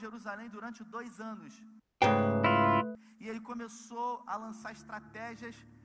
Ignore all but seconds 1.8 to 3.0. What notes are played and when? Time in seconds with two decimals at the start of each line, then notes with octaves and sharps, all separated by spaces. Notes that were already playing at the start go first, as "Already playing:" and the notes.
2.02 C#2 G#2 A3 B4 G5
2.44 E4 F4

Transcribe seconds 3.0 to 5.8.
e ele começou a lançar estratégias